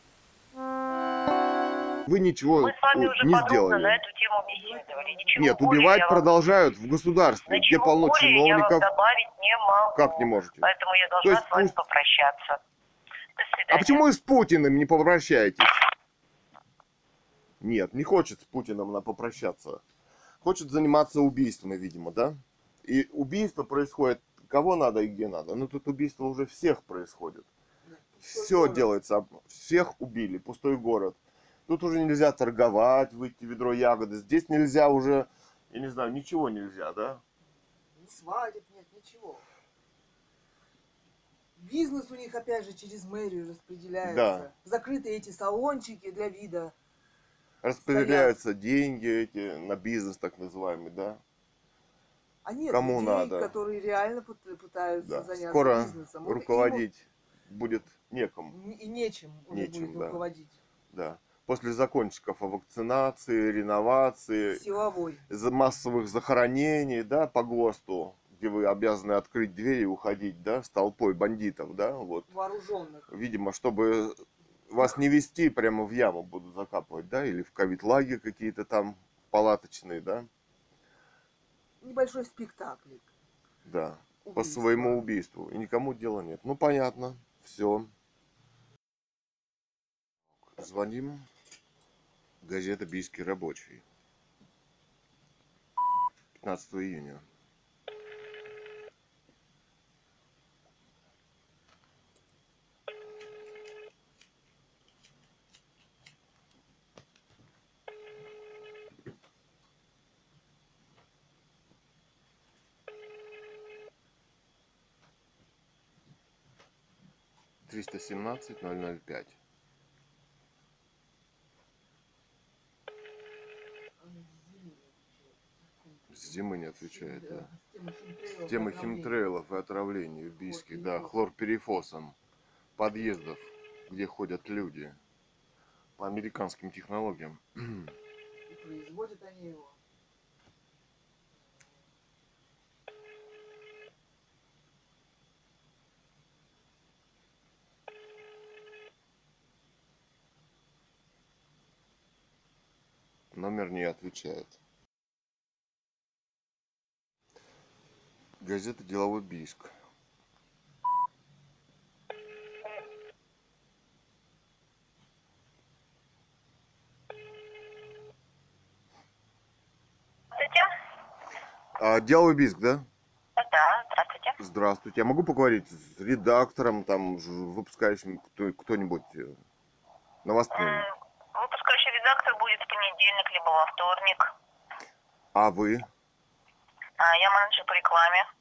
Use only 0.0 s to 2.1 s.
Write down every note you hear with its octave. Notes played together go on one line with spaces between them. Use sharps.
C4
E4 F#5
D4 F#4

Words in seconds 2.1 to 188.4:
Вы ничего Мы с вами уже не сделали. на эту тему беседовали. Ничего Нет, убивать я продолжают в государстве, где полно более я вам чиновников. добавить не могу. Как не можете? Поэтому я То должна есть с вами пусть- попрощаться. А почему вы с Путиным не попрощаетесь? Нет, не хочет с Путиным она попрощаться. Хочет заниматься убийствами, видимо, да? И убийство происходит кого надо и где надо. Но тут убийство уже всех происходит. Все делается, всех убили, пустой город. Тут уже нельзя торговать, выйти ведро ягоды. Здесь нельзя уже, я не знаю, ничего нельзя, да? Ни свадеб нет, ничего. Бизнес у них опять же через мэрию распределяется. Да. Закрыты эти салончики для вида. Распределяются деньги эти на бизнес так называемый, да? А нет Кому людей, надо. которые реально пыт- пытаются Да. заняться Скоро бизнесом. Вот руководить будет некому. И нечем Нечем, будет да. руководить. Да. После закончиков о вакцинации, реновации, Силовой. массовых захоронений, да, по ГОСТу, где вы обязаны открыть дверь и уходить, да, с толпой бандитов, да, вот. Вооруженных. Видимо, чтобы вас не вести, прямо в яму будут закапывать, да, или в ковид-лагерь какие-то там палаточные, да, Небольшой спектаклик. да, по Убийства. своему убийству. И никому дела нет. Ну, понятно, все. Звоним. Газета «Бийский рабочий». 15 июня. 317 005. С зимы не отвечает, да. Тема химтрейлов и отравлений в Бийске, да, хлорперифосом, подъездов, где ходят люди, по американским технологиям. И производят они его. Отвечает. Газета «Деловой Бийск». А, «Деловой Бийск», да? Да, здравствуйте. Здравствуйте. Я могу поговорить с редактором, там, выпускающим кто- кто-нибудь э, новостным? М, Выпускающий редактор будет в понедельник, либо во вторник. А вы? А, я менеджер по рекламе.